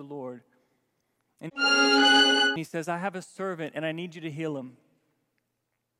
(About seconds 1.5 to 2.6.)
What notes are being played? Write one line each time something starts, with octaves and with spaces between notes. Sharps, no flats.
C#4 G#4 F6
F#6